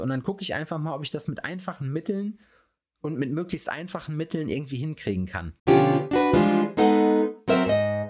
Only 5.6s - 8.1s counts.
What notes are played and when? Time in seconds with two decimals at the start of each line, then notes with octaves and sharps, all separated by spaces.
5.67 B2 D3 F3 C#4 F4 G4
6.11 D4 F#4 B4
6.33 E3 F3 G3 G#3 D4 F4
6.77 G#3 B3 D#4 A4 B4 F#5
7.48 F#3 C4 A#4 E5
7.66 G#2 D#5